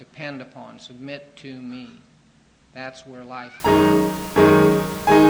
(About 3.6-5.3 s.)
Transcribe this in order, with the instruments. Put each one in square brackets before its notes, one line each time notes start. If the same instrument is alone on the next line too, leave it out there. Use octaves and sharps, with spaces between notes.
[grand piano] F#2 D#3 G#3 D#4 A#5
F#2 D#3 G#3 D#4
D#3 G#3 D#4 G#5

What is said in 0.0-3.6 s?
depend upon, submit to me. That's where life